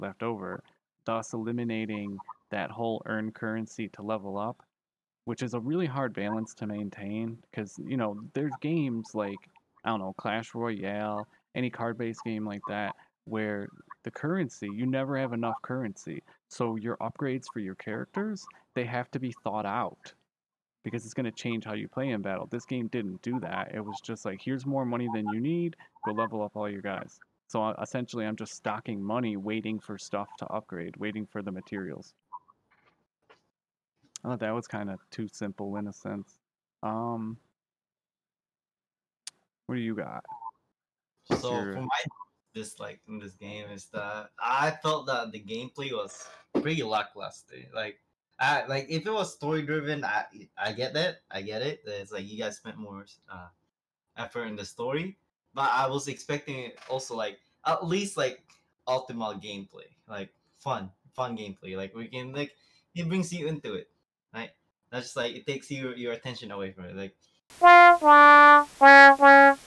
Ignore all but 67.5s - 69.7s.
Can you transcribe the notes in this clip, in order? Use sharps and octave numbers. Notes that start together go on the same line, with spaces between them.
F4
D4
C#4
C#4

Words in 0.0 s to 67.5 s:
left over, thus eliminating that whole earn currency to level up which is a really hard balance to maintain because you know there's games like I don't know Clash Royale, any card-based game like that where the currency you never have enough currency, so your upgrades for your characters they have to be thought out because it's going to change how you play in battle. This game didn't do that. It was just like here's more money than you need, go level up all your guys. So uh, essentially, I'm just stocking money, waiting for stuff to upgrade, waiting for the materials. I thought that was kind of too simple in a sense. Um, what do you got? What's So your- for my dislike in this game is that I felt that the gameplay was pretty lackluster. Like, I like if it was story driven, I I get that, I get it. It's like you guys spent more uh, effort in the story, but I was expecting also like at least like optimal gameplay, like fun, fun gameplay. Like we can like it brings you into it, right? That's just like it takes you your attention away from it, like